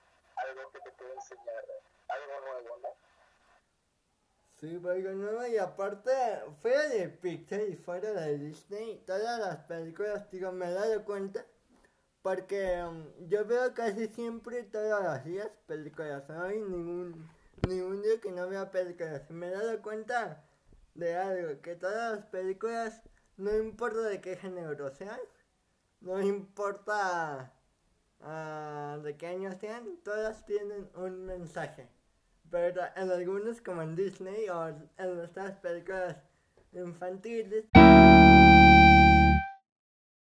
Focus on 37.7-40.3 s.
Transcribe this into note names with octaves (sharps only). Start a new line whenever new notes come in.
D2 F#3 A#3 C#4 E4 G5